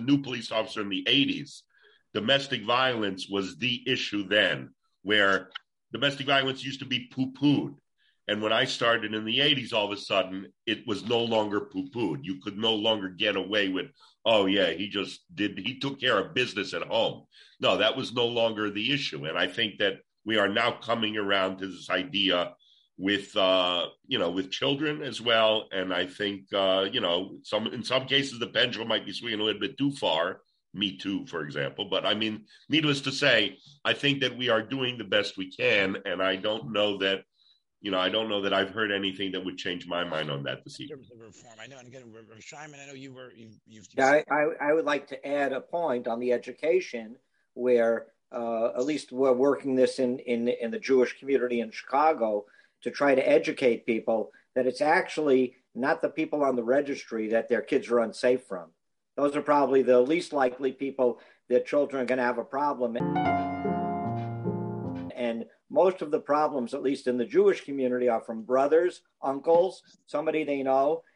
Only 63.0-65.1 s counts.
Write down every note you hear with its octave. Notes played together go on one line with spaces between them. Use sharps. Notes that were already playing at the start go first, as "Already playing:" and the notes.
Already playing: F2 D3 F3
F#5
F#2 F5
F3 G#3
A#2
F3 G#3
F2